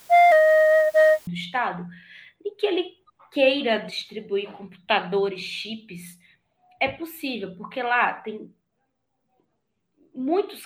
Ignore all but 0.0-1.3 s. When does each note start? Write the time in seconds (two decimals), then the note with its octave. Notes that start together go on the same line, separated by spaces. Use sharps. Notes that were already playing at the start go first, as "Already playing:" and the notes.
0.10 F5
0.32 D#5
0.94 D#5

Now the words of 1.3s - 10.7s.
do estado, nem que ele queira distribuir computadores, chips, é possível, porque lá tem muitos